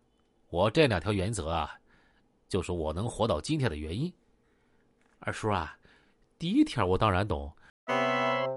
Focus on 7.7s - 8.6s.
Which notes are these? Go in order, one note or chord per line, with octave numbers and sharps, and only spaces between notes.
C3 B3 C#5 E5 B5 C6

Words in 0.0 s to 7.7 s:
我这两条原则啊，就是我能活到今天的原因。二叔啊，第一条我当然懂，